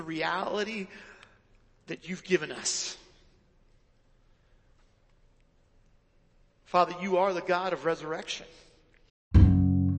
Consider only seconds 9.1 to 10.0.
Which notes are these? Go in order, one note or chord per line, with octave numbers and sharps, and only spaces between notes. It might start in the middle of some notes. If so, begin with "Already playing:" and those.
F#2 C#3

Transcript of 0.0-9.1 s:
reality that you've given us. Father, you are the God of resurrection.